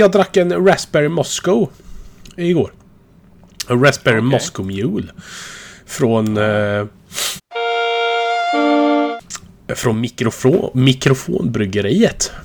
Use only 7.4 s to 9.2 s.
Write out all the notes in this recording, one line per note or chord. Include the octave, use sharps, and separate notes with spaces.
A#4 F5
A#3 D4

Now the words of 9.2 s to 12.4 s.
från mikrofon, mikrofonbryggeriet